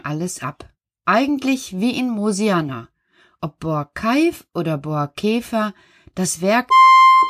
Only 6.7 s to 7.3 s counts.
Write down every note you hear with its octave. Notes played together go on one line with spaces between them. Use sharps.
C6